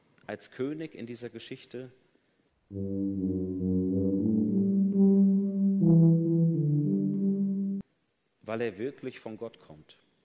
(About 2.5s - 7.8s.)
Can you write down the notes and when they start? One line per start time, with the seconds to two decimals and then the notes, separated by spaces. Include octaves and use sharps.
2.71 G2
3.16 F#2
3.60 F#2
3.89 G2
4.19 A2
4.48 G3
4.92 G3
5.36 G3
5.81 E3
6.25 E3
6.54 D3
6.84 G3
7.14 G3